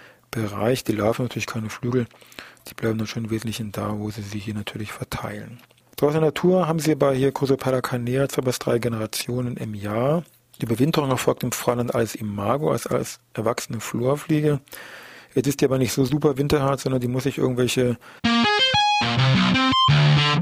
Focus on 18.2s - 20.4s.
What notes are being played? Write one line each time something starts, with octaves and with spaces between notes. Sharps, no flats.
A#3
G#4
C5
G#5
A#2
C3
B1
C4
C6
D2
D3